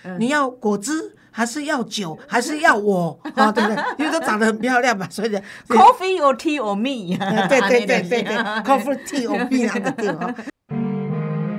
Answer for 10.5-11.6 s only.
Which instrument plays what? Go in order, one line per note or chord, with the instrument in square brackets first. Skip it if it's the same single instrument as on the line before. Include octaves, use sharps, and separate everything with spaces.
[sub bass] D3 [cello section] G3 A#3
[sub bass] D#3 [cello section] F3 G#3